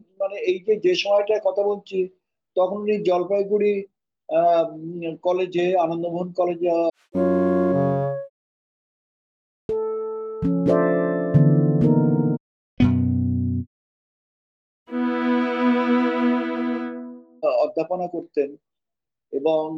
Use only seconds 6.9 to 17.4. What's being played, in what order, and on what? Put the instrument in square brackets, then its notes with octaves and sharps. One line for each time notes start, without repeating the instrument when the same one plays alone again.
[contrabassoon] F#2 [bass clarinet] F4 [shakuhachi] C#5
[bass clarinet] C#3
[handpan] A4
F3 C#4
D4 F4 A4 C5 D5 E5
D3 E3 B3
A#3 B3 D#4 A#4
[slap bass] F#2 B2 B3
[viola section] B3 E4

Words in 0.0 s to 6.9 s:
মানে এই যে যে সময়টায় কথা বলছি, তখন উনি জলপাইগুড়ি কলেজে, আনন্দমোহন কলেজে